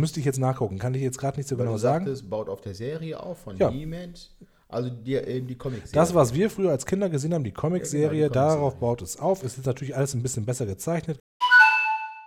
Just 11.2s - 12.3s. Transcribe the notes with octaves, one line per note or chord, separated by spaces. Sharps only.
B5
F#6
A5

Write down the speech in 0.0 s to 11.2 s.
Müsste ich jetzt nachgucken. Kann ich jetzt gerade nicht so Weil genau du sagen. sagtest, baut auf der Serie auf von Ja. He-Man. Also die, eben die Comic-Serie. Das, was wir früher als Kinder gesehen haben, die Comic-Serie, Ja, genau, die Comic-Serie. darauf baut es auf. Es ist natürlich alles ein bisschen besser gezeichnet.